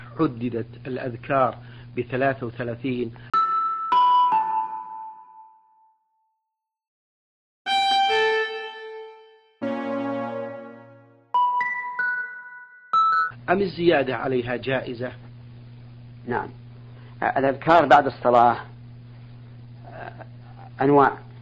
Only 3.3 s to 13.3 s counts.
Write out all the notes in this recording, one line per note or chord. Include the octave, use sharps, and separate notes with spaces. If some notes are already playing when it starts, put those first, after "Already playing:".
E6
B5
A5
G5
A4
A#2 C#4
B5
B6
F#6
E6
F#6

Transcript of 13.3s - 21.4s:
أم الزيادة عليها جائزة؟ نعم. الأذكار بعد الصلاة أنواع.